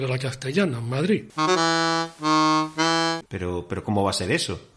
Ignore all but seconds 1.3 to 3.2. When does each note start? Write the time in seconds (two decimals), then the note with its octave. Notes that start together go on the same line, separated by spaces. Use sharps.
1.37 D#3
1.47 F#3
1.56 E3
2.21 D#3
2.78 E3